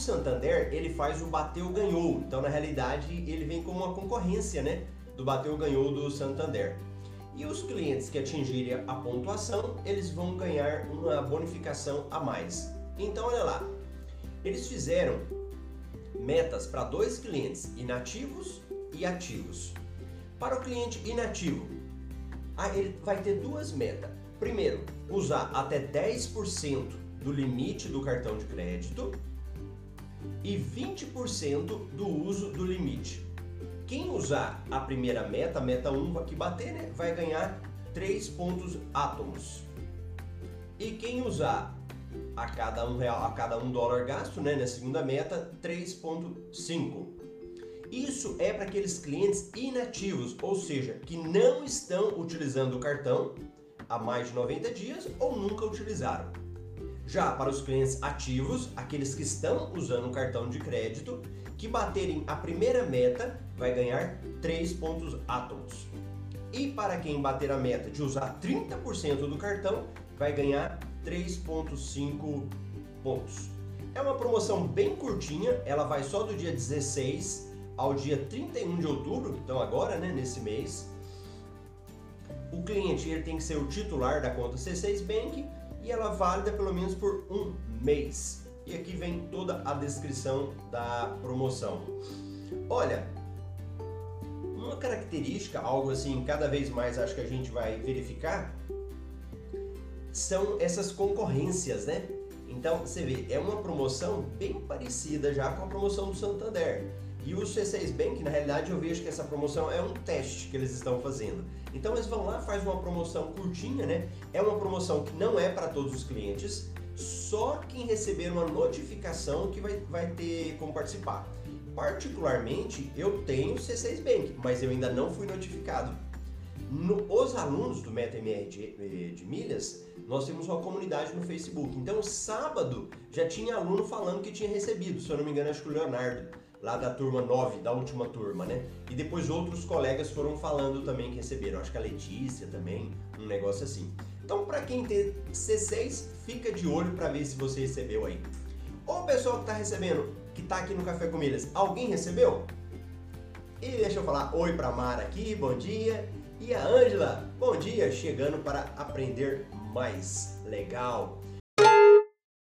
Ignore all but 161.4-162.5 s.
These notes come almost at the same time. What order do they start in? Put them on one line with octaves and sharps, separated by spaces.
G#4 A#4 A5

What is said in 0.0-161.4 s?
Santander ele faz o bateu ganhou, então na realidade ele vem como uma concorrência, né, do bateu ganhou do Santander. E os clientes que atingirem a pontuação, eles vão ganhar uma bonificação a mais. Então olha lá, eles fizeram metas para dois clientes inativos e ativos. Para o cliente inativo, ele vai ter duas metas. Primeiro, usar até 10% do limite do cartão de crédito e 20% do uso do limite. Quem usar a primeira meta, meta 1 que bater, né, vai ganhar 3 pontos átomos. E quem usar a cada um real, a cada um dólar gasto, né, na segunda meta, 3.5. Isso é para aqueles clientes inativos, ou seja, que não estão utilizando o cartão há mais de 90 dias ou nunca utilizaram. Já para os clientes ativos, aqueles que estão usando o cartão de crédito, que baterem a primeira meta, vai ganhar 3 pontos átomos. E para quem bater a meta de usar 30% do cartão, vai ganhar 3.5 pontos. É uma promoção bem curtinha, ela vai só do dia 16 ao dia 31 de outubro, então agora, né, nesse mês. O cliente ele tem que ser o titular da conta C6 Bank e ela é válida pelo menos por um mês. E aqui vem toda a descrição da promoção. Olha, uma característica, algo assim, cada vez mais acho que a gente vai verificar, são essas concorrências, né? Então você vê, é uma promoção bem parecida já com a promoção do Santander. E o C6 Bank, na realidade, eu vejo que essa promoção é um teste que eles estão fazendo. Então eles vão lá, faz uma promoção curtinha, né? É uma promoção que não é para todos os clientes, só quem receber uma notificação que vai, vai ter como participar. Particularmente, eu tenho C6 Bank, mas eu ainda não fui notificado. No, os alunos do MetaMR de, de milhas, nós temos uma comunidade no Facebook. Então, sábado já tinha aluno falando que tinha recebido, se eu não me engano, acho que o Leonardo, lá da turma 9, da última turma, né? E depois outros colegas foram falando também que receberam, acho que a Letícia também, um negócio assim. Então, para quem tem C6, fica de olho para ver se você recebeu aí. O pessoal que está recebendo, que está aqui no Café com Milhas, alguém recebeu? E deixa eu falar oi para Mara aqui, bom dia. E a Ângela, bom dia, chegando para aprender mais. Legal.